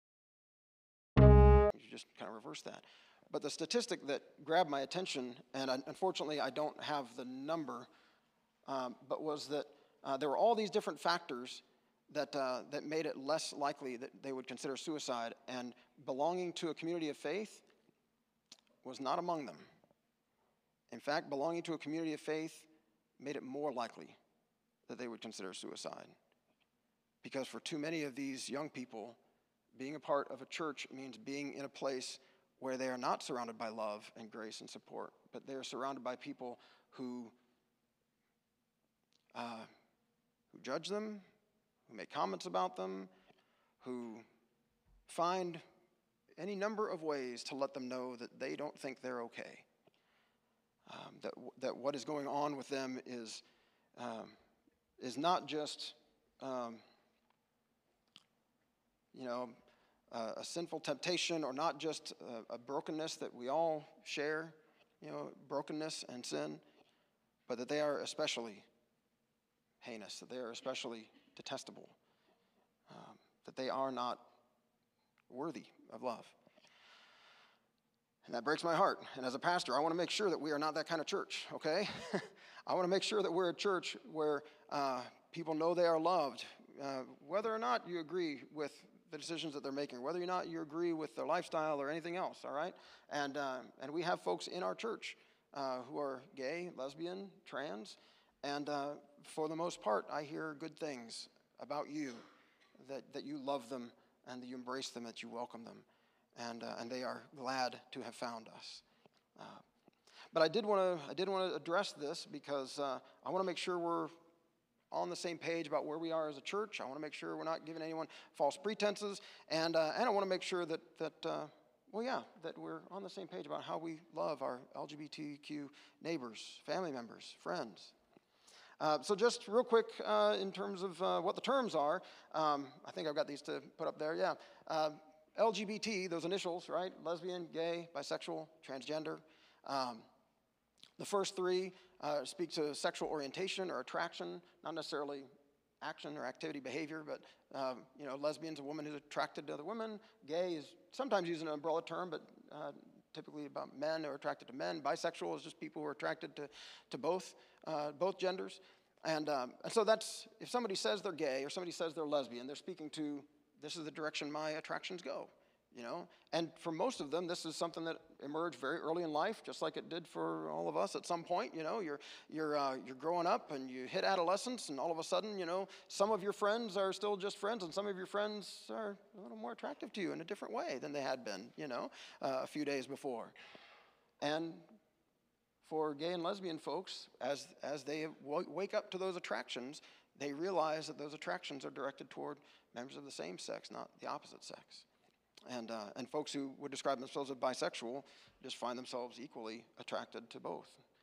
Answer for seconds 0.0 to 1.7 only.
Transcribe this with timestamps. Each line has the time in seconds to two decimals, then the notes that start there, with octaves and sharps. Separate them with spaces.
1.17 C2 G#3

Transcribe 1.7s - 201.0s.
You just kind of reverse that. But the statistic that grabbed my attention, and unfortunately I don't have the number, um, but was that uh, there were all these different factors that, uh, that made it less likely that they would consider suicide, and belonging to a community of faith was not among them. In fact, belonging to a community of faith made it more likely that they would consider suicide. Because for too many of these young people, being a part of a church means being in a place where they are not surrounded by love and grace and support, but they are surrounded by people who, uh, who judge them, who make comments about them, who find any number of ways to let them know that they don't think they're okay. Um, that, that what is going on with them is, um, is not just, um, you know, a sinful temptation or not just a, a brokenness that we all share, you know, brokenness and sin, but that they are especially heinous, that they are especially detestable, um, that they are not worthy of love. And that breaks my heart. And as a pastor, I want to make sure that we are not that kind of church, okay? I want to make sure that we're a church where uh, people know they are loved, uh, whether or not you agree with the decisions that they're making, whether or not you agree with their lifestyle or anything else, all right? And, uh, and we have folks in our church uh, who are gay, lesbian, trans, and uh, for the most part, I hear good things about you, that, that you love them and that you embrace them, that you welcome them, and, uh, and they are glad to have found us. Uh, but I did want to I did want to address this because uh, I want to make sure we're on the same page about where we are as a church. I want to make sure we're not giving anyone false pretenses, and uh, and I want to make sure that that uh, well, yeah, that we're on the same page about how we love our LGBTQ neighbors, family members, friends. Uh, so just real quick uh, in terms of uh, what the terms are, um, I think I've got these to put up there, yeah. Uh, LGBT, those initials, right? Lesbian, gay, bisexual, transgender. Um, the first three uh, speak to sexual orientation or attraction, not necessarily action or activity behavior, but um, you know, lesbian's a woman who's attracted to other women. Gay is sometimes used an umbrella term, but uh, typically about men who are attracted to men. Bisexual is just people who are attracted to, to both, uh, both genders. And, um, and so that's, if somebody says they're gay or somebody says they're lesbian, they're speaking to this is the direction my attractions go, you know? And for most of them, this is something that emerged very early in life, just like it did for all of us at some point, you know? You're, you're, uh, you're growing up and you hit adolescence, and all of a sudden, you know, some of your friends are still just friends, and some of your friends are a little more attractive to you in a different way than they had been, you know, uh, a few days before. And for gay and lesbian folks, as, as they wake up to those attractions, they realize that those attractions are directed toward members of the same sex, not the opposite sex. And, uh, and folks who would describe themselves as bisexual just find themselves equally attracted to both,